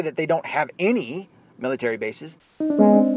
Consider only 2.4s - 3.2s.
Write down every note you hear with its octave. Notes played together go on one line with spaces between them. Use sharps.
D#4
D4
G#3 B3 C#4
C4 D4